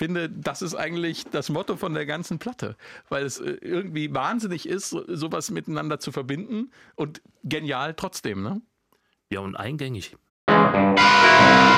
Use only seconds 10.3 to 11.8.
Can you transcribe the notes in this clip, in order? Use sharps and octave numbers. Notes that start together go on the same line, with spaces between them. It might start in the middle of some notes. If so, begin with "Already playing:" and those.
C#3 E3 G#3
G2
F4 B4 F5
E4 F#4 A#4
C2 E4